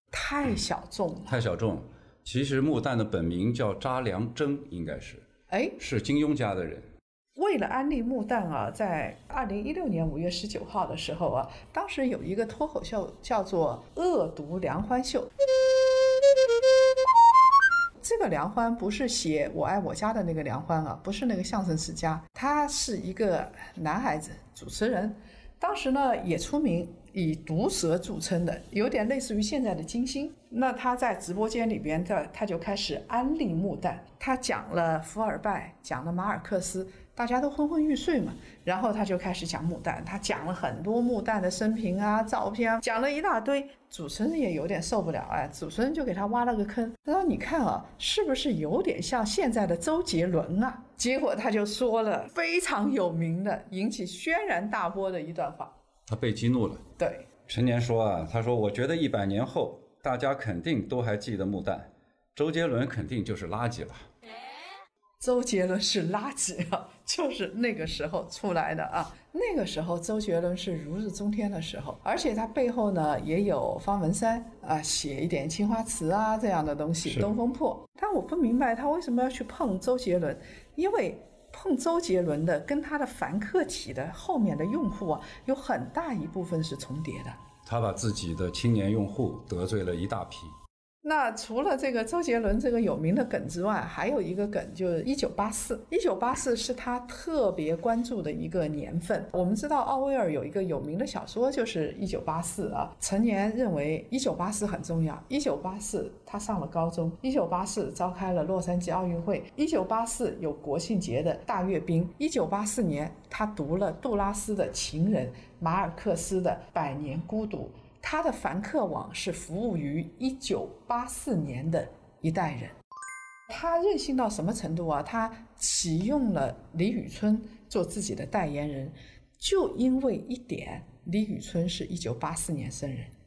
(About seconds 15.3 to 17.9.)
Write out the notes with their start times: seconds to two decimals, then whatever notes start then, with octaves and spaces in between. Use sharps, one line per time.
15.39 C#5
15.46 C5
16.21 C#5
16.35 C5
16.47 A#4
16.61 C5
16.96 C5
17.06 C6
17.13 A#5
17.32 C6
17.51 C#6
17.60 G6
17.70 F6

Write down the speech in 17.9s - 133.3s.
这个梁欢不是写《我爱我家》的那个梁欢啊，不是那个相声世家，他是一个男孩子主持人。当时呢也出名，以毒舌著称的，有点类似于现在的金星。那他在直播间里边，他他就开始安利木旦，他讲了伏尔拜，讲了马尔克斯。大家都昏昏欲睡嘛，然后他就开始讲牡丹，他讲了很多牡丹的生平啊、照片，讲了一大堆。主持人也有点受不了，哎，主持人就给他挖了个坑，他说：“你看啊，是不是有点像现在的周杰伦啊？”结果他就说了非常有名的、引起轩然大波的一段话。他被激怒了。对，陈年说啊，他说：“我觉得一百年后，大家肯定都还记得木蛋，周杰伦肯定就是垃圾了。”周杰伦是垃圾啊， 就是那个时候出来的啊。那个时候周杰伦是如日中天的时候，而且他背后呢也有方文山啊，写一点青花瓷啊这样的东西，东风破。但我不明白他为什么要去碰周杰伦，因为碰周杰伦的跟他的凡客体的后面的用户啊，有很大一部分是重叠的。他把自己的青年用户得罪了一大批。那除了这个周杰伦这个有名的梗之外，还有一个梗就是一九八四。一九八四是他特别关注的一个年份。我们知道奥威尔有一个有名的小说就是一九八四啊。陈年认为一九八四很重要。一九八四他上了高中。一九八四召开了洛杉矶奥运会。一九八四有国庆节的大阅兵。一九八四年他读了杜拉斯的《情人》，马尔克斯的《百年孤独》。他的凡客网是服务于一九八四年的一代人，他任性到什么程度啊？他启用了李宇春做自己的代言人，就因为一点，李宇春是一九八四年生人。